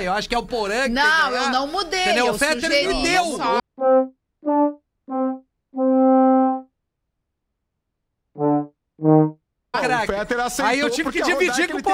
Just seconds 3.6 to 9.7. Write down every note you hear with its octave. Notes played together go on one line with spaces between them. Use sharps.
C4
D4
C4
C4
D3
D#3